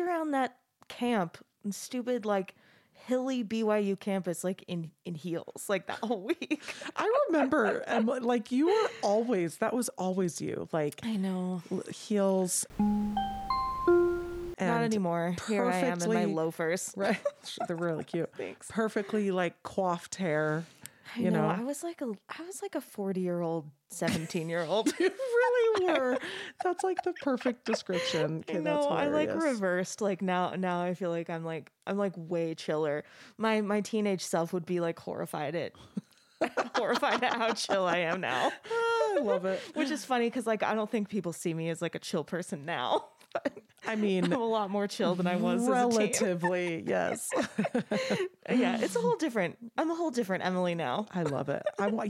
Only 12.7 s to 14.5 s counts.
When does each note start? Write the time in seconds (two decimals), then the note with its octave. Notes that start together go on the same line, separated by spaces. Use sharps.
12.79 G#3
13.17 G5
13.50 C6
13.87 F4